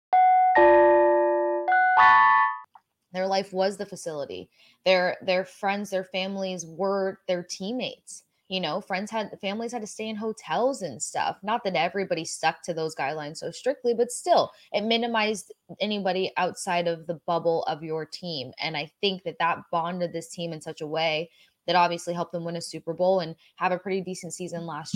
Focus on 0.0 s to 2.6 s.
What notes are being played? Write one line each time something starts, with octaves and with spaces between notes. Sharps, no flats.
F#5
F4 D5 A5 A#6
F#5 F#6
A5 B5 C#6 D#6 A6 B6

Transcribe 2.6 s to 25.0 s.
Their life was the facility. Their their friends, their families were their teammates you know friends had families had to stay in hotels and stuff. Not that everybody stuck to those guidelines so strictly but still it minimized anybody outside of the bubble of your team. And i think that that bonded this team in such a way that obviously helped them win a super bowl and have a pretty decent season last